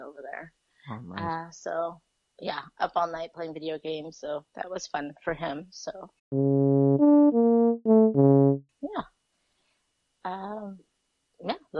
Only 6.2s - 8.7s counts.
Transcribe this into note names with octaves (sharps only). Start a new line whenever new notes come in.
C#3
D4
A#3
A3
C#3